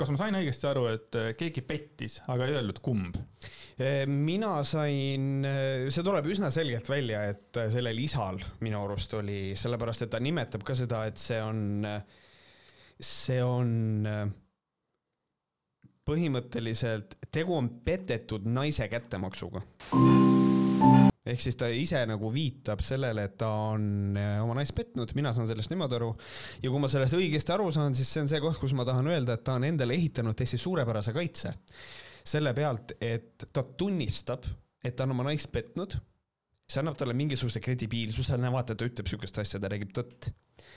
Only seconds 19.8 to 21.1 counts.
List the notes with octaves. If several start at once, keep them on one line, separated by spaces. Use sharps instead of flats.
C3 E3 G3 C6
C3 G3 A5